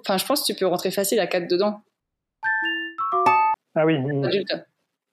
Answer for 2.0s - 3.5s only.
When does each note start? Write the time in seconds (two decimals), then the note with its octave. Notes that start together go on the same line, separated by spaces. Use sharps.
2.43 A5 G6 A6
2.62 E4 A6 F7
2.98 C#6 E6
3.12 F#4 F5 D6
3.26 A5 D#6 C#7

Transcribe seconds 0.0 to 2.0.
Enfin, je pense que tu peux rentrer facile à 4 dedans.